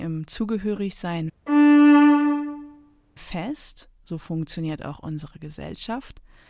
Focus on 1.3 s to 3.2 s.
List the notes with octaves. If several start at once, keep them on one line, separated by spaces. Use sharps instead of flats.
D4